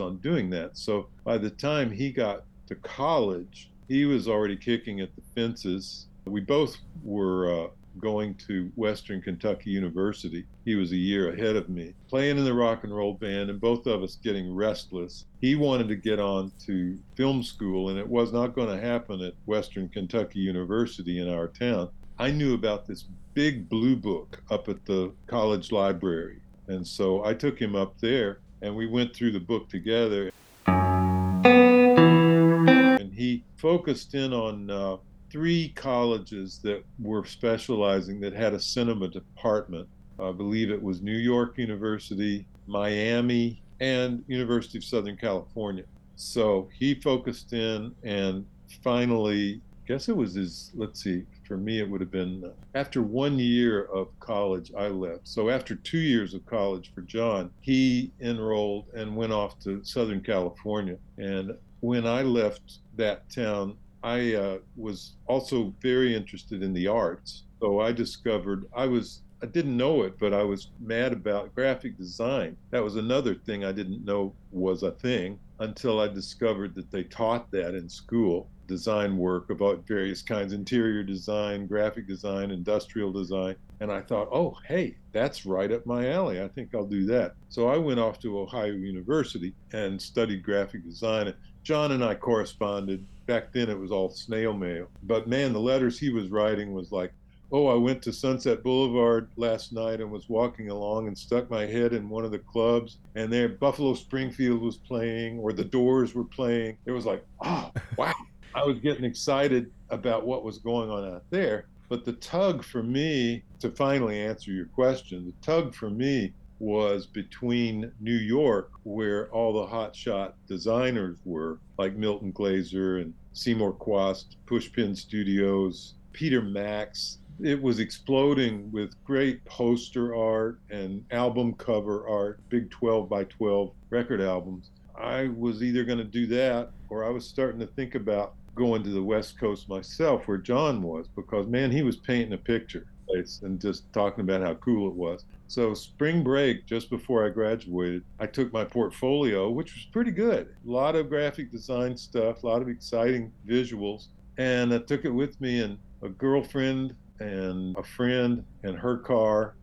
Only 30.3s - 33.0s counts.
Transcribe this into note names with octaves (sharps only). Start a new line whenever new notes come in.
F#2
B3
E3
C4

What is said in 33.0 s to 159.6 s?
And he focused in on uh, three colleges that were specializing that had a cinema department. I believe it was New York University, Miami, and University of Southern California. So he focused in and finally, I guess it was his, let's see, for me, it would have been uh, after one year of college, I left. So after two years of college for John, he enrolled and went off to Southern California. And when I left that town, I uh, was also very interested in the arts. So I discovered I was I didn't know it, but I was mad about graphic design. That was another thing I didn't know was a thing until I discovered that they taught that in school design work about various kinds interior design, graphic design, industrial design. And I thought, oh, hey, that's right up my alley. I think I'll do that. So I went off to Ohio University and studied graphic design. John and I corresponded. Back then it was all snail mail. But man, the letters he was writing was like, oh, I went to Sunset Boulevard last night and was walking along and stuck my head in one of the clubs, and there Buffalo Springfield was playing, or the Doors were playing. It was like, oh, wow. I was getting excited about what was going on out there. But the tug for me, to finally answer your question, the tug for me was between New York, where all the hotshot designers were, like Milton Glaser and Seymour Chwast, Pushpin Studios, Peter Max, it was exploding with great poster art and album cover art, big 12 by 12 record albums. I was either going to do that or I was starting to think about going to the West Coast myself, where John was, because man, he was painting a picture place and just talking about how cool it was. So, spring break, just before I graduated, I took my portfolio, which was pretty good. A lot of graphic design stuff, a lot of exciting visuals, and I took it with me and a girlfriend and a friend and her car.